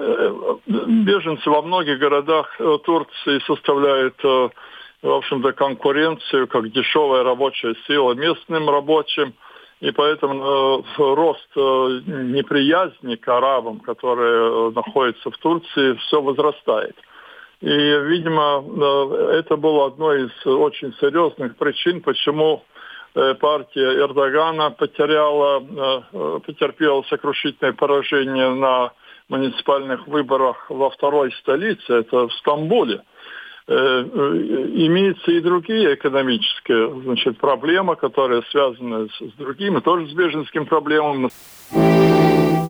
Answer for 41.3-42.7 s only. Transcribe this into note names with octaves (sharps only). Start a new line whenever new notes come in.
A1 E3 G4
D2